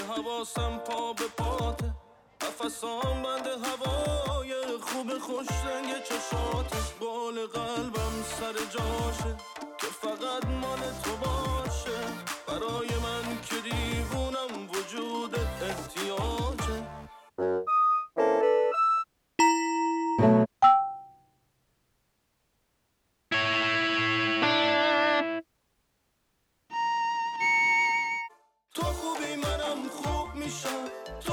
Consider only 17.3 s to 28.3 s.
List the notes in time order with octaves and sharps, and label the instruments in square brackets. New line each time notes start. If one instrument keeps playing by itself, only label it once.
[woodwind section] F#2
D#6
E3 A#3 C4 C#4 E4 A4
D4 A4 B4
E6
[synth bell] E4 A#5
[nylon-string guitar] B2 F#3 A3
[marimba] G5 E6
[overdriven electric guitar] E4 C#5
[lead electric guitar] D4
[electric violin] A#5
A#5 C#7